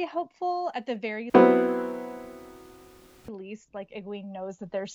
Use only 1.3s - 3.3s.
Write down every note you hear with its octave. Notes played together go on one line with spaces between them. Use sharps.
F#3 B3 C4 E4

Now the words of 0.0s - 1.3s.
helpful, at the very